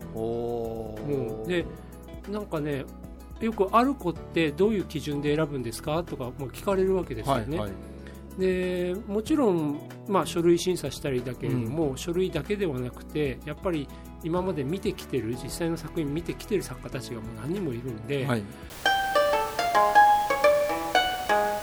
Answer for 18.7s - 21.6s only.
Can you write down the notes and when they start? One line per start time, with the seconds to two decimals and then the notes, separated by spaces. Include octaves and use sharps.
18.86 G5
19.15 D5
19.33 A4
19.59 F5
19.75 G#3
19.95 G#5
20.30 C#5
20.44 D5
20.69 E3
20.95 F#5
21.29 G#3